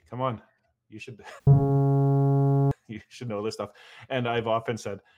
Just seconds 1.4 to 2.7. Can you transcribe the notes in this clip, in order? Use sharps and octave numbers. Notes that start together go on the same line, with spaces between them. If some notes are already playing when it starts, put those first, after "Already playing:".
C#3